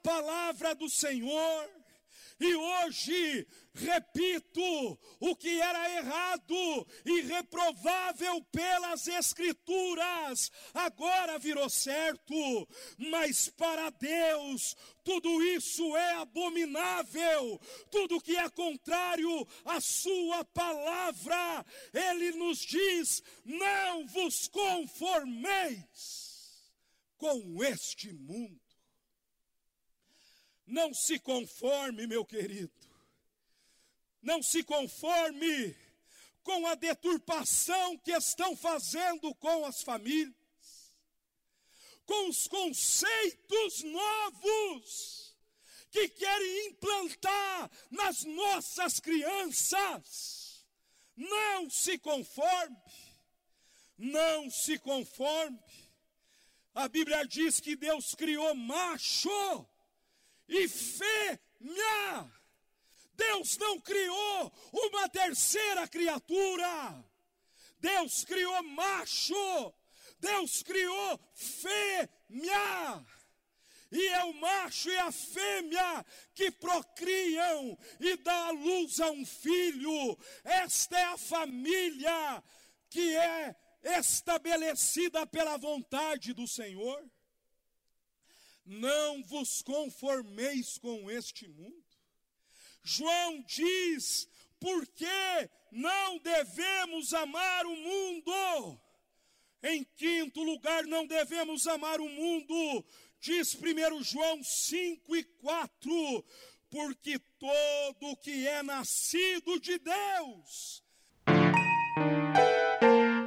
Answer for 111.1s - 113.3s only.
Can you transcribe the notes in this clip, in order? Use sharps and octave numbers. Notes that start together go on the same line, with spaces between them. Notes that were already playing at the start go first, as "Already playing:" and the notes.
A2 D3 F3
A#5 D#7
D#3 D4
A4 B4 E5 F#5 G5
A#3 A#4 C5 A5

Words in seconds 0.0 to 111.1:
palavra do Senhor e hoje, repito, o que era errado e reprovável pelas Escrituras, agora virou certo, mas para Deus tudo isso é abominável, tudo que é contrário à Sua palavra, Ele nos diz: não vos conformeis com este mundo não se conforme, meu querido. Não se conforme com a deturpação que estão fazendo com as famílias, com os conceitos novos que querem implantar nas nossas crianças. Não se conforme, não se conforme. A Bíblia diz que Deus criou macho e fêmea. Deus não criou uma terceira criatura. Deus criou macho. Deus criou fêmea. E é o macho e a fêmea que procriam e dá à luz a um filho. Esta é a família que é estabelecida pela vontade do Senhor. Não vos conformeis com este mundo. João diz: porque não devemos amar o mundo. Em quinto lugar, não devemos amar o mundo, diz 1 João 5 e 4, porque todo que é nascido de Deus